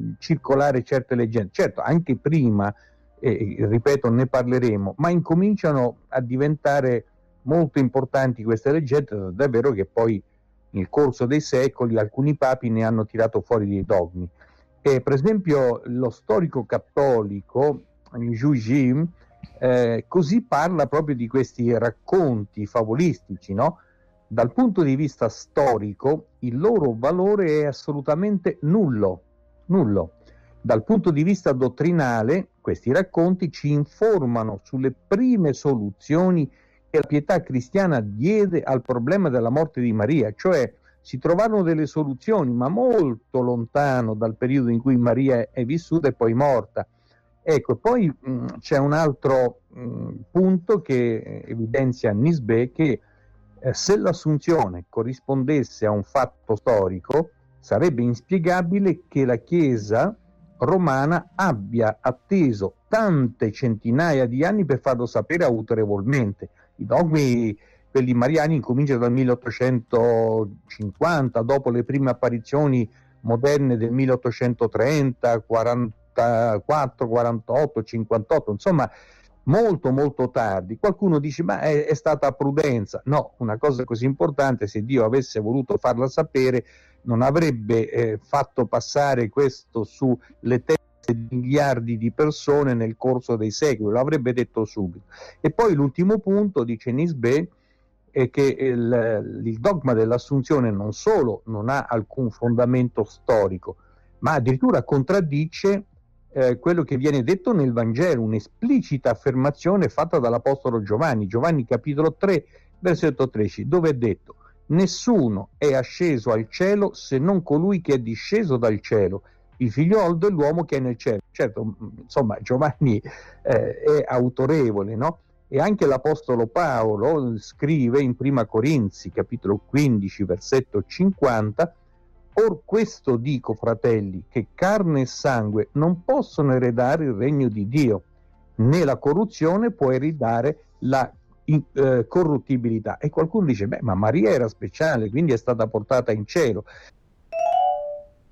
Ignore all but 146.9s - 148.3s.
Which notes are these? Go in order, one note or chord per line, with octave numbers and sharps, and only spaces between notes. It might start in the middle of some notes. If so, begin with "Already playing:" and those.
E5
F5
G#5
F#5
D5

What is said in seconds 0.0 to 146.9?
circolare certe leggende, certo anche prima, eh, ripeto ne parleremo, ma incominciano a diventare molto importanti queste leggende, davvero che poi nel corso dei secoli alcuni papi ne hanno tirato fuori dei dogmi. E, per esempio lo storico cattolico Zhu Jim eh, così parla proprio di questi racconti favolistici, no? Dal punto di vista storico il loro valore è assolutamente nullo, nullo. Dal punto di vista dottrinale questi racconti ci informano sulle prime soluzioni che la pietà cristiana diede al problema della morte di Maria, cioè si trovarono delle soluzioni, ma molto lontano dal periodo in cui Maria è vissuta e poi morta. Ecco, poi mh, c'è un altro mh, punto che evidenzia Nisbet che eh, se l'assunzione corrispondesse a un fatto storico, sarebbe inspiegabile che la Chiesa romana abbia atteso tante centinaia di anni per farlo sapere autorevolmente. I dogmi, quelli mariani, incominciano dal 1850, dopo le prime apparizioni moderne del 1830, 44, 48, 58, insomma molto molto tardi. Qualcuno dice ma è, è, stata prudenza. No, una cosa così importante, se Dio avesse voluto farla sapere, non avrebbe eh, fatto passare questo sulle teste di miliardi di persone nel corso dei secoli, lo avrebbe detto subito. E poi l'ultimo punto, dice Nisbet, è che il, il dogma dell'assunzione non solo non ha alcun fondamento storico, ma addirittura contraddice eh, quello che viene detto nel Vangelo, un'esplicita affermazione fatta dall'Apostolo Giovanni, Giovanni capitolo 3, versetto 13, dove è detto nessuno è asceso al cielo se non colui che è disceso dal cielo, il figliolo dell'uomo che è nel cielo. Certo, insomma, Giovanni eh, è autorevole, no? E anche l'Apostolo Paolo scrive in Prima Corinzi, capitolo 15, versetto 50, Or questo dico, fratelli, che carne e sangue non possono eredare il regno di Dio, né la corruzione può ereditare la in, eh, corruttibilità. E qualcuno dice, beh, ma Maria era speciale, quindi è stata portata in cielo.